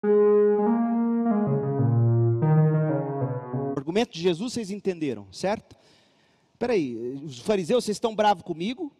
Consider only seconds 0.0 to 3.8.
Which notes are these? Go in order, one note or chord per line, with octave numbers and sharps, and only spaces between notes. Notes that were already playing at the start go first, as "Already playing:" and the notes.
G#3
G#3
A#3
A#3
G#3
C#3
C#3
A#2
D#3
D#3
D#3
C#3
B2
C#3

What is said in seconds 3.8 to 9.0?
argumento de Jesus vocês entenderam, certo? Espera aí, os fariseus, vocês estão bravos comigo